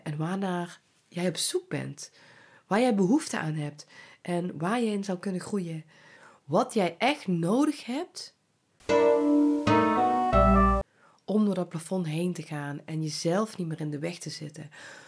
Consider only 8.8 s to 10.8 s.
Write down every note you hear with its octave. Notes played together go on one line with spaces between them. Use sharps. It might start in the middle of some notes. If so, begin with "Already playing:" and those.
D4 E4 A#4
A3 D#4
B3 F#4
A#1 G3 E5
D5